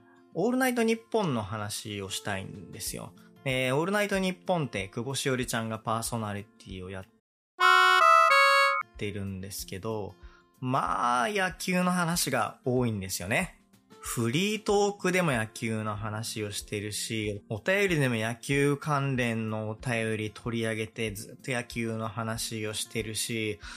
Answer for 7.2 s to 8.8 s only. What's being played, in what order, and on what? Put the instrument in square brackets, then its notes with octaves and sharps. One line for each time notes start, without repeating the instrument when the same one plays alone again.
[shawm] F#4 [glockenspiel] C6 E6 F6
[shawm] E5 [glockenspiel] D#6
[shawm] C#5 [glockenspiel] C#7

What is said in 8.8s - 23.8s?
てるんですけど、まあ、野球の話が多いんですよね。フリートークでも野球の話をしてるし、お便りでも野球関連のお便り取り上げてずっと野球の話をしてるし、